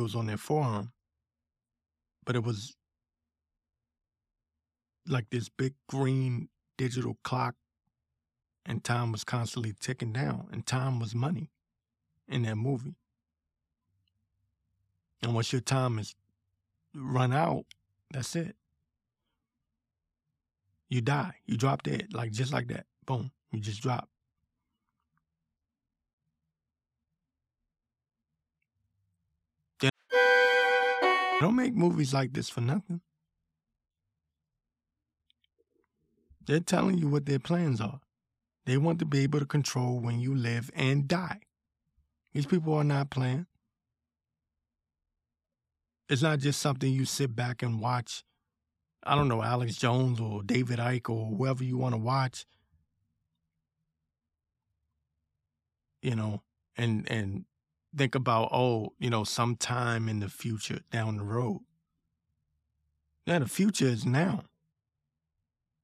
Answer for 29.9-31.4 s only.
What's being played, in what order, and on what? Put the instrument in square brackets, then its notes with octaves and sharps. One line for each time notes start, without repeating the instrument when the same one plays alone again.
[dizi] B4 [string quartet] G5 C#6 G6
[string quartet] F#4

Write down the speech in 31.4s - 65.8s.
don't make movies like this for nothing. They're telling you what their plans are. They want to be able to control when you live and die. These people are not playing. It's not just something you sit back and watch I don't know, Alex Jones or David Icke or whoever you want to watch. You know, and and think about, oh, you know, sometime in the future down the road. Yeah, the future is now.